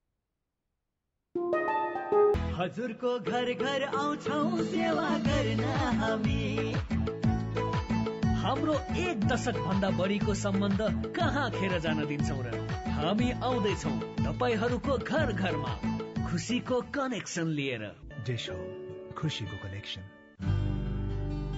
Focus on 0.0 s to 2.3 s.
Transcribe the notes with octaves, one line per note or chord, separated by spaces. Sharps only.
F4
D#5
A5
G5
G#4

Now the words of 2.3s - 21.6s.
हजुरको घर घर आउँछौ सेवा गर्न हामी। हाम्रो एक दशक भन्दा बढीको सम्बन्ध कहाँ खेर जान दिन्छौ र? हामी आउँदैछौ तपाईँहरूको घर घरमा खुसीको कनेक्सन लिएर। हो खुसीको कनेक्सन।